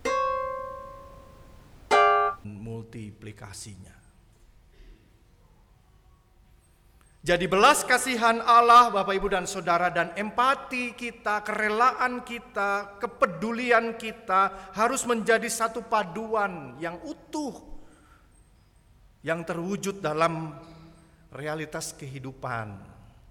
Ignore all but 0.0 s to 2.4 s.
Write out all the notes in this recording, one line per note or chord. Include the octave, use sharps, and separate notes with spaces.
C5 C#5
G#4 D5 F5 G5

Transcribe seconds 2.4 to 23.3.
multiplikasinya. Jadi belas kasihan Allah Bapak Ibu dan Saudara dan empati kita, kerelaan kita, kepedulian kita harus menjadi satu paduan yang utuh yang terwujud dalam realitas kehidupan,